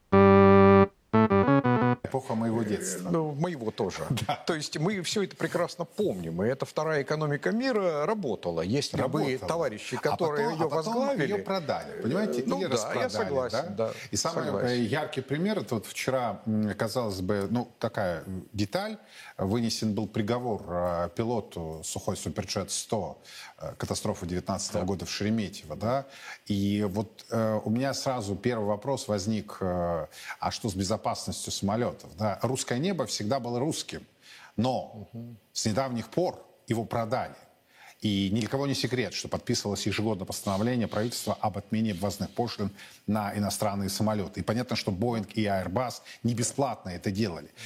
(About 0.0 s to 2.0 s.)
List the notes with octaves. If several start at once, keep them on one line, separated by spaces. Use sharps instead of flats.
G2 G3
A2 A3
G2 G3
B3
C#3 C#4
B2 B3
A3
B2 B3